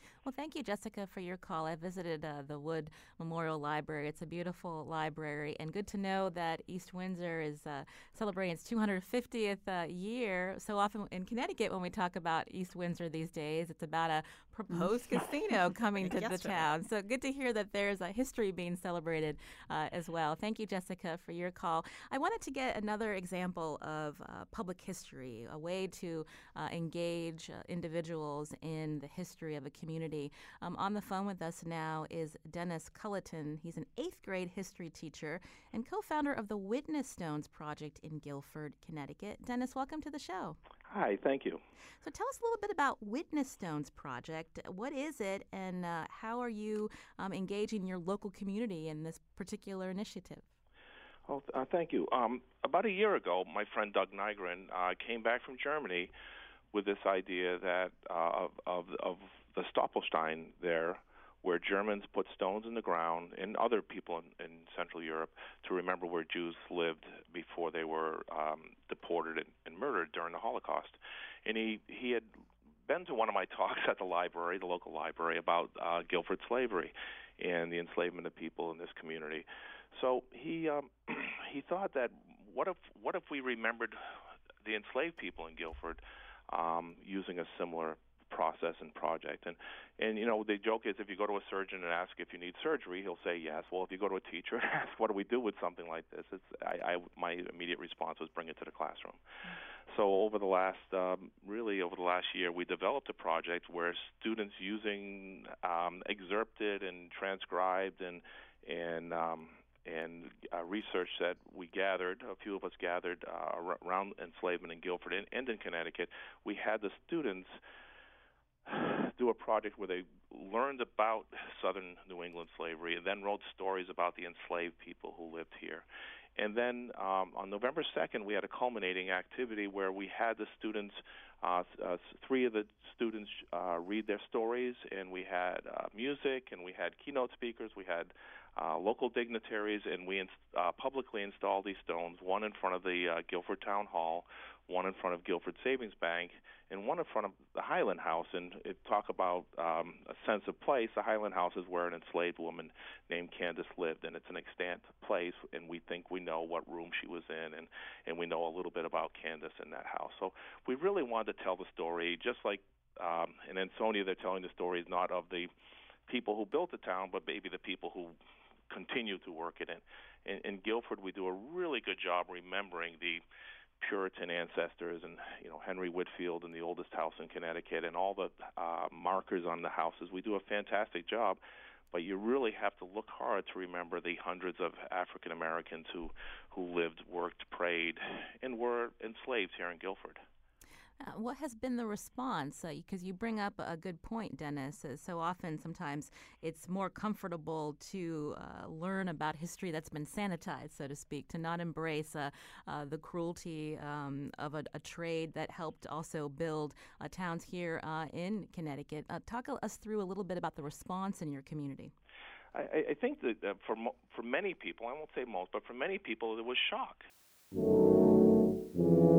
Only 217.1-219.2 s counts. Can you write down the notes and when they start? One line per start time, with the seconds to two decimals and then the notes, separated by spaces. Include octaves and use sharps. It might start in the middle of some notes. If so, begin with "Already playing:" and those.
217.54 G1 F#2 D#3 F#3 A3
218.75 F2 C#3 E3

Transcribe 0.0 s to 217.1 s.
Well, thank you, Jessica, for your call. I visited uh, the Wood Memorial Library. It's a beautiful library, and good to know that East Windsor is uh, celebrating its 250th uh, year. So often in Connecticut, when we talk about East Windsor these days, it's about a proposed casino coming to the town. So good to hear that there's a history being celebrated uh, as well. Thank you, Jessica, for your call. I wanted to get another example of uh, public history, a way to uh, engage uh, individuals in the history of a community. Um, on the phone with us now is Dennis Culliton. He's an eighth grade history teacher and co founder of the Witness Stones Project in Guilford, Connecticut. Dennis, welcome to the show. Hi, thank you. So tell us a little bit about Witness Stones Project. What is it, and uh, how are you um, engaging your local community in this particular initiative? Oh, uh, thank you. Um, about a year ago, my friend Doug Nygren uh, came back from Germany with this idea that uh, of, of of the Stolperstein there, where Germans put stones in the ground, and other people in, in Central Europe to remember where Jews lived before they were um, deported and, and murdered during the Holocaust. And he he had been to one of my talks at the library, the local library, about uh, Guilford slavery and the enslavement of people in this community. So he um, he thought that what if what if we remembered the enslaved people in Guilford um, using a similar process and project. And and you know the joke is if you go to a surgeon and ask if you need surgery, he'll say yes. Well, if you go to a teacher and ask what do we do with something like this, it's I, I my immediate response was bring it to the classroom. So over the last um, really over the last year, we developed a project where students using um, excerpted and transcribed and and um, and uh, research that we gathered, a few of us gathered uh, around enslavement in Guilford and, and in Connecticut, we had the students do a project where they learned about southern New England slavery and then wrote stories about the enslaved people who lived here. And then um, on November 2nd, we had a culminating activity where we had the students, uh, uh, three of the students uh, read their stories, and we had uh, music, and we had keynote speakers, we had uh, local dignitaries, and we uh, publicly installed these stones, one in front of the uh, Guilford Town Hall, one in front of Guilford Savings Bank, and one in front of the Highland House. And it talk about um, a sense of place. The Highland House is where an enslaved woman named Candace lived, and it's an extant place. And we think we know what room she was in, and and we know a little bit about Candace in that house. So we really wanted to tell the story, just like um, in Ansonia, they're telling the stories not of the people who built the town, but maybe the people who continue to work it in. In, in Guilford, we do a really good job remembering the Puritan ancestors and you know Henry Whitfield and the oldest house in Connecticut and all the uh, markers on the houses. We do a fantastic job, but you really have to look hard to remember the hundreds of African Americans who who lived, worked, prayed, and were enslaved here in Guilford. Uh, what has been the response? Because uh, you bring up a good point, Dennis. Uh, so often, sometimes it's more comfortable to uh, learn about history that's been sanitized, so to speak, to not embrace the cruelty um, of a, a, trade that helped also build towns here in Connecticut. talk us through a little bit about the response in your community. I, I think that for mo- for many people, I won't say most, but for many people, it was shock.